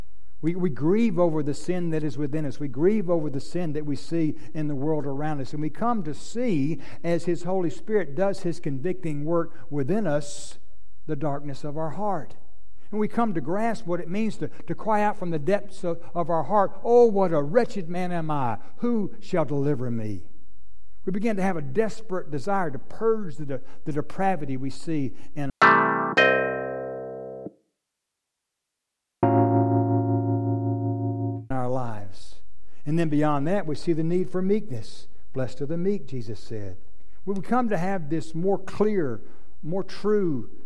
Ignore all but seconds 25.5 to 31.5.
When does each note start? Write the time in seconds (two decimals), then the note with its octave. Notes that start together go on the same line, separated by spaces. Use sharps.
25.62 C3 E3 G3 A3
26.17 C2 C4 D#5
29.23 A2 C#4 F4 F#4 F5 A#5